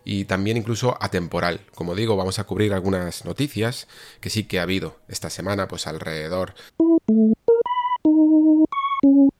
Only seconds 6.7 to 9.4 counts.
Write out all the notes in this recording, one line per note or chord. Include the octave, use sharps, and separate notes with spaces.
E4
A3
A#4
B5
D#4
C#6
C#4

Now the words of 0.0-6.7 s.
y también incluso atemporal. Como digo, vamos a cubrir algunas noticias que sí que ha habido esta semana, pues alrededor